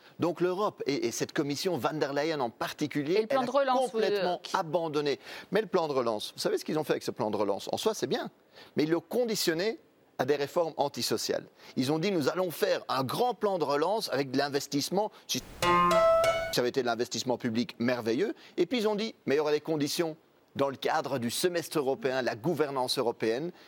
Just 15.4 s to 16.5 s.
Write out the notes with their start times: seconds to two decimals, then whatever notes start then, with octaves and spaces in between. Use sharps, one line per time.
15.62 F3
15.91 E5
16.24 F#5